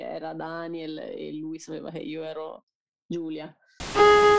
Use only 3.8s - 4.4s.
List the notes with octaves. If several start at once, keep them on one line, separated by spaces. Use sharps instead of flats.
G#4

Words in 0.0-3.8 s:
era Daniel e lui sapeva che io ero Giulia.